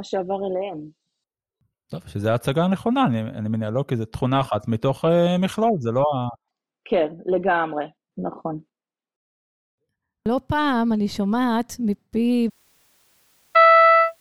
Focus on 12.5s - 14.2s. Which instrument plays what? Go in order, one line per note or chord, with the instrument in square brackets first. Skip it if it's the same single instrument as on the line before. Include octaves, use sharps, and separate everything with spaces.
[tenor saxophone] E5